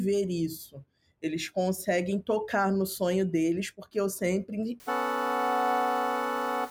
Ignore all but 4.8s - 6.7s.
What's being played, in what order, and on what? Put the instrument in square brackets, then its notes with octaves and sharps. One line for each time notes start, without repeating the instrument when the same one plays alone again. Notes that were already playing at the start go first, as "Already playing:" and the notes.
[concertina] B3 C#4 A4 F#5